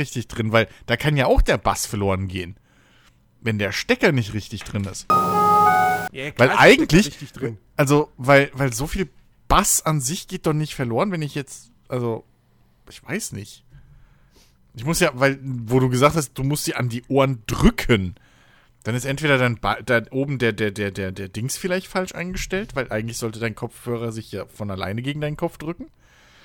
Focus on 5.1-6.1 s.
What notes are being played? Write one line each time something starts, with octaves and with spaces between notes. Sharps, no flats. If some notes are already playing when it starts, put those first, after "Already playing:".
Already playing: D#6
G#4
F#5